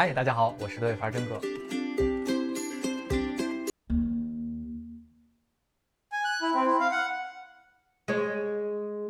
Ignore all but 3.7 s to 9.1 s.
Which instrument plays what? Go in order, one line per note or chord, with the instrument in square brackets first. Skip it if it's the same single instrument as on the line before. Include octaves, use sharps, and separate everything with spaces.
[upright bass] D#2
[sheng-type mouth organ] G#5
F#6
E4
C4
E4
F5
F#5
[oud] G#3 C#5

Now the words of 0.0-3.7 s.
嗨，大家好，我是德语范真哥。